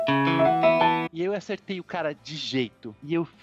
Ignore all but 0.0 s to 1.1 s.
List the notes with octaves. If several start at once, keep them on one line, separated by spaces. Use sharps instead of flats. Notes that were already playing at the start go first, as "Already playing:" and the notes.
Already playing: E5
C#3
E3
E5
E3 F#5
B3 E5
E3 A5